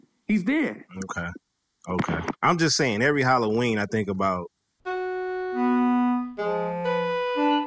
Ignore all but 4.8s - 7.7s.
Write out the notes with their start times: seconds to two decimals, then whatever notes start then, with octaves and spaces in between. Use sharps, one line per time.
4.86 F#4
5.54 B3
6.38 F3 G#3
6.85 B4
7.37 D4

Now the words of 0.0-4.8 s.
He's there. Okay. Okay. I'm just saying. Every Halloween, I think about